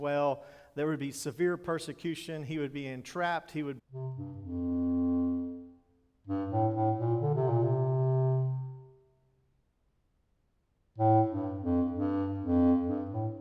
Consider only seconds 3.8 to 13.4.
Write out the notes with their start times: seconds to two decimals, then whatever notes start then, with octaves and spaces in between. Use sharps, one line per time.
3.91 C3
4.16 G2
4.38 F2
6.27 G2
6.51 A2
6.74 A2
6.98 A#2
7.21 D3
7.35 C3
7.48 A#2
7.63 C3
10.98 A2
11.29 G2
11.60 F2
11.92 G2
12.40 F2
12.87 G2
13.11 A2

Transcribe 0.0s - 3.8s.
well, there would be severe persecution. He would be entrapped, he would